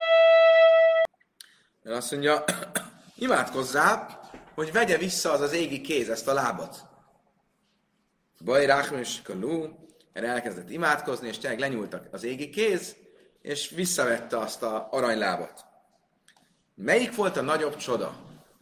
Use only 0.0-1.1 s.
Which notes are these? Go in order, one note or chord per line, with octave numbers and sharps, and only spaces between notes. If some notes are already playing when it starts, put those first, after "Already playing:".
Already playing: E5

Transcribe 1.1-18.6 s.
mert azt mondja, imádkozzál, hogy vegye vissza az az égi kéz ezt a lábat. Vaj Ráhman és Siklu, erre elkezdett imádkozni, és tényleg lenyúltak az égi kéz, és visszavette azt a aranylábat. Melyik volt a nagyobb csoda?